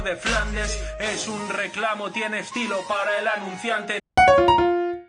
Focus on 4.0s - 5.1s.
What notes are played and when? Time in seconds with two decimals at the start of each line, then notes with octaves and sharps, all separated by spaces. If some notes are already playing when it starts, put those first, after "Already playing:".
4.17 F#5
4.28 C#5
4.38 F4
4.48 A#5
4.58 F4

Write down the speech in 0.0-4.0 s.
de Flandes, es un reclamo, tiene estilo para el anunciante,